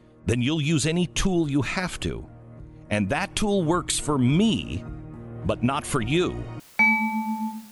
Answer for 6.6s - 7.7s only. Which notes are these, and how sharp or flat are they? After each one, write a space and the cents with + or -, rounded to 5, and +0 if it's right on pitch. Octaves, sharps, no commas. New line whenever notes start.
A3 -10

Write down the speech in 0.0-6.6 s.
then you'll use any tool you have to. And that tool works for me, but not for you,